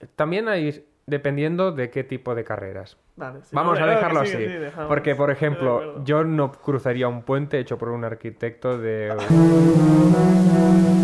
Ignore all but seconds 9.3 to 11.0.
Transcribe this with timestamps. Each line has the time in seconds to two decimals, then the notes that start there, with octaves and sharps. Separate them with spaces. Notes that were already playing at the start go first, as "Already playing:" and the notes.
Already playing: D3 E3
9.74 D#3 F3
10.12 E3 F#3
10.49 E3 F#3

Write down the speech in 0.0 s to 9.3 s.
también hay, dependiendo de qué tipo de carreras. Vale, sí. Vamos No, a dejarlo sí, así. sí, dejamos. Porque, por de ejemplo, yo no cruzaría un puente hecho por un arquitecto de,